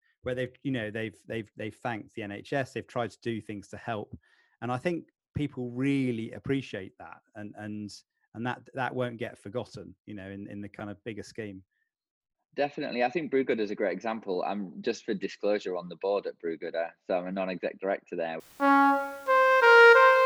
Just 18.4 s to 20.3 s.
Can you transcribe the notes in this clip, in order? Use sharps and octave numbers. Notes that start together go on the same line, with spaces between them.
C#4
C5
A#4
C5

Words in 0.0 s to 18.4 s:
where they've you know they've they've they've thanked the NHS, they've tried to do things to help, and I think people really appreciate that, and and and that that won't get forgotten, you know, in in the kind of bigger scheme. Definitely, I think Brewgooder is a great example. I'm just for disclosure on the board at Brewgooder, so I'm a non-exec director there,